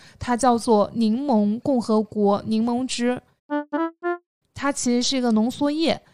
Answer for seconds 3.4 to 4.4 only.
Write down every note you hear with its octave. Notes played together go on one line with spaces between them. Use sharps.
D4
D4
E4
F4